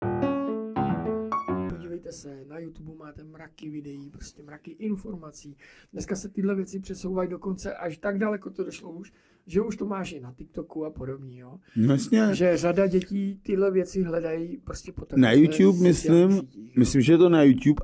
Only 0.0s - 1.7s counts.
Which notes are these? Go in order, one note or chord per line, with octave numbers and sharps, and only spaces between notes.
D#1
C#4
A3
C#2
E2
A3
C#6
F#2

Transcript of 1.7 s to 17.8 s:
podívejte se, na YouTube máte mraky videí, prostě mraky informací. Dneska se tyhle věci přesouvají dokonce až tak daleko to došlo už, že už to máš i na TikToku a podobně, jo. No Jasně. Že řada dětí tyhle věci hledají prostě po Na YouTube, myslím, sítích, myslím, že je to na YouTube